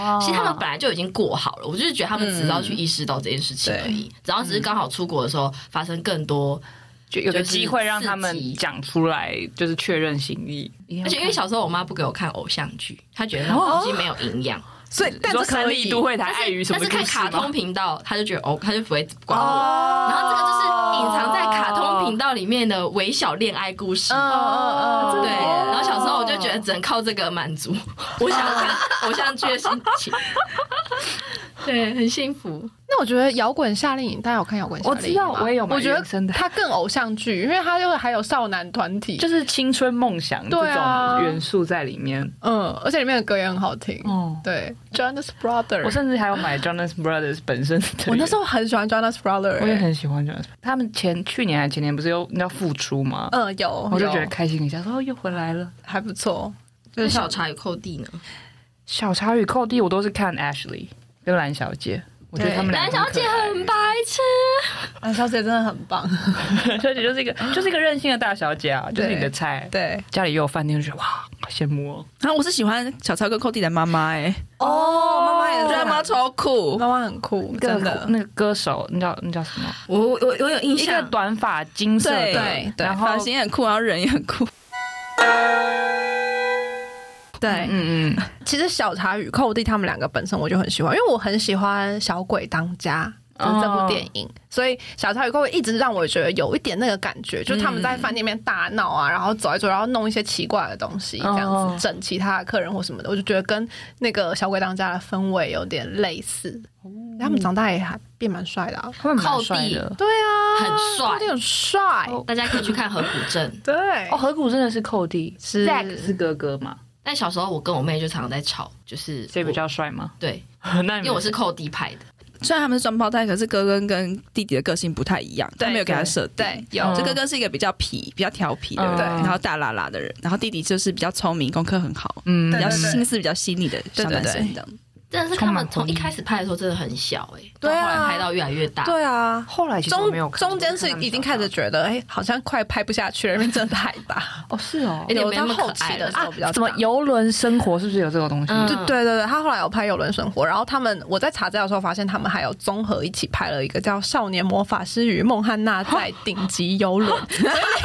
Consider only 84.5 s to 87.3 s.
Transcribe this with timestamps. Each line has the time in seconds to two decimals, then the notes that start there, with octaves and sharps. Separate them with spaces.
84.73 F#5 B5 F#6
85.18 A#3 A#4 B4 G5 G#5